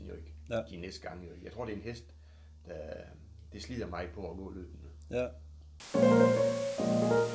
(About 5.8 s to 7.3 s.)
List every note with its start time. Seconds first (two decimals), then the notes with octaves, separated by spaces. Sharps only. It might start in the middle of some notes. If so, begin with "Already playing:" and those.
5.94 A#1 A#2 G#3 C#5
6.02 C5
6.11 A#4
6.20 C5
6.37 C#5
6.78 A#1 A#2 G#3 D#5
7.02 G#4
7.11 A#4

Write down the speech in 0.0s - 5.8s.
jo ikke. Ja. De næste gange jo. Jeg tror, det er en hest, der det slider mig på at gå løbene. Ja.